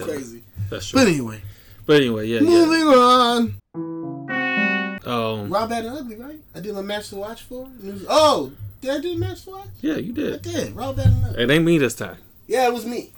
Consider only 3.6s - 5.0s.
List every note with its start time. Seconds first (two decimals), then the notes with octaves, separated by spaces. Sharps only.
3.74 E3
4.03 C#3
4.29 C4 F#4
4.57 G3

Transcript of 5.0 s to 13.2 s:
Um, Raw, Bad, and Ugly, right? I did a match to watch for. News- Oh, did I do a match to watch? yeah, you did. I did. Raw, Bad, and Ugly. It ain't me this time. Yeah, it was me.